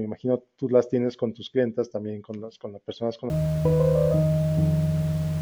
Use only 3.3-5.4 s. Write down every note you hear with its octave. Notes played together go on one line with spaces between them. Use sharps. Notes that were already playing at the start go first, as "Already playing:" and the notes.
Already playing: D#2 D#3 D#5
D#2 D#3 B4
C5
D5
F2 D#3 D#5
F2 D#3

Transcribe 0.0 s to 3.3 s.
me imagino tú las tienes con tus clientes, también con las, con las personas con